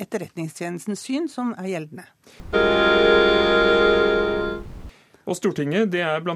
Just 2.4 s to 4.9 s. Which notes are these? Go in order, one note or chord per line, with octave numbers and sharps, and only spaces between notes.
F#2 G3 G#3 F4 G#4 A#4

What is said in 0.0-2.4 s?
Etterretningstjenestens syn som er gjeldende.